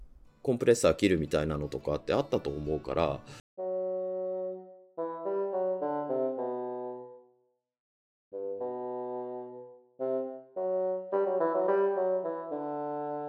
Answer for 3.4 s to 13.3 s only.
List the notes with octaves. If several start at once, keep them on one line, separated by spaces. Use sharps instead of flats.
F#3
E3
G3
F#3
D3
C3
B2
G2
B2
C3
F#3
G3
F#3
E3
F#3
G3
F#3
E3
D3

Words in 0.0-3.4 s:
コンプレッサー切るみたいなのとかってあったと思うから、